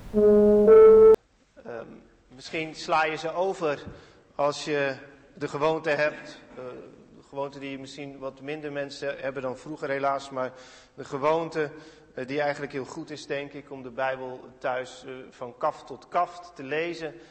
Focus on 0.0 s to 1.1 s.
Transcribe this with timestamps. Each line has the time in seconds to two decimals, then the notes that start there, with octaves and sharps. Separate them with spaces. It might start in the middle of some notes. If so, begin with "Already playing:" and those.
0.14 G#3
0.67 A4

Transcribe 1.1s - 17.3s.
Um, misschien sla je ze over als je de gewoonte hebt, de gewoonte die misschien wat minder mensen hebben dan vroeger helaas, maar de gewoonte uh, die eigenlijk heel goed is, denk ik, om de Bijbel thuis uh, van kaft tot kaft te lezen.